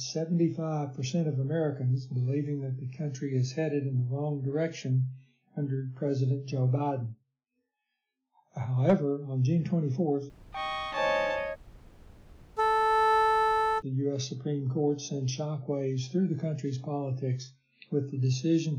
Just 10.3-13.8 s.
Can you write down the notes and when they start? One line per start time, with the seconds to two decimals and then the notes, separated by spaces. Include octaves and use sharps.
10.54 D#5 G5 C#6
10.94 C5 C#5 D#5 G#5 A5 C#6
12.58 A4